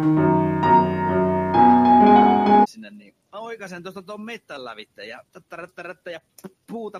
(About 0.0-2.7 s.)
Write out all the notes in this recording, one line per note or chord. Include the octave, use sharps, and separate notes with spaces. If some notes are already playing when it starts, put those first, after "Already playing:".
Already playing: D#3
F#2
F#2 A#5
F#2
B2 G#5
G#5
G#3
G#5
F#5
G#3 G#5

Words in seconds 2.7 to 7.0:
sinne, niin mä oikaisen tuosta tuon mettän lävitte ja, ja puuta